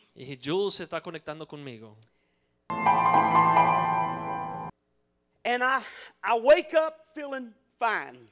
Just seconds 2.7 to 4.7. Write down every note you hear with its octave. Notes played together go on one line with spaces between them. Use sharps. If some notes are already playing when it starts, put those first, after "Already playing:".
Already playing: A2 E3 A5 C6
G5 B5
C6
A2 E3 G5 B5
B5
A5 C6
G5 B5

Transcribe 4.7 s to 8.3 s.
And I, I wake up feeling fine.